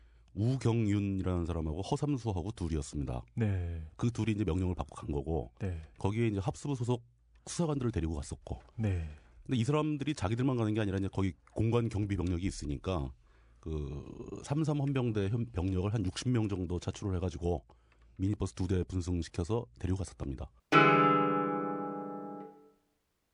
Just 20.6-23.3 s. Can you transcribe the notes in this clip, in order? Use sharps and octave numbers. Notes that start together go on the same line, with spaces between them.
D3 E3 G3 G#3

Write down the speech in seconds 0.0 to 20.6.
우경윤이라는 사람하고 허삼수하고 둘이었습니다. 네. 그 둘이 이제 명령을 받고 간 거고 네. 거기에 이제 합수부 소속 수사관들을 데리고 갔었고. 네. 근데 이 사람들이 자기들만 가는 게 아니라 이제 거기 공관 경비 병력이 있으니까 그 삼삼 헌병대 현- 병력을 한 60명 정도 차출을 해가지고 미니버스 두 대 분승시켜서 데리고 갔었답니다.